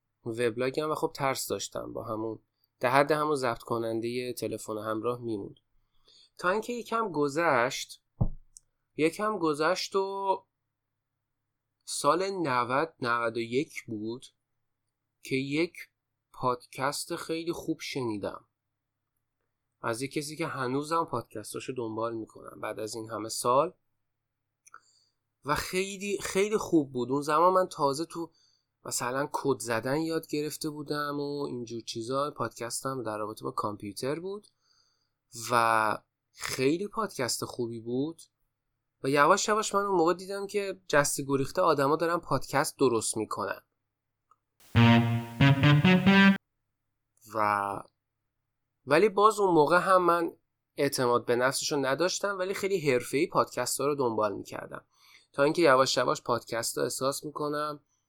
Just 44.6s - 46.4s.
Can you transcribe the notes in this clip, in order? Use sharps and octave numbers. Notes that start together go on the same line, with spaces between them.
A#2
C#3
D3
F#3
G3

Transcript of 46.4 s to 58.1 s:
و ولی باز اون موقع هم من اعتماد به نفسشو نداشتم ولی خیلی حرفه‌ای پادکست ها رو دنبال می‌کردم. تا اینکه یواش یواش پادکست ها احساس می‌کنم